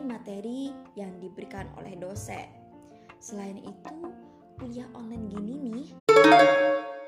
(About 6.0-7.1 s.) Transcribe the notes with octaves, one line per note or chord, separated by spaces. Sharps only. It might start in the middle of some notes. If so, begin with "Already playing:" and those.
A4
C#5
D#4
F5
C#5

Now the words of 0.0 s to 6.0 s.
materi yang diberikan oleh dosen. Selain itu, kuliah online gini nih,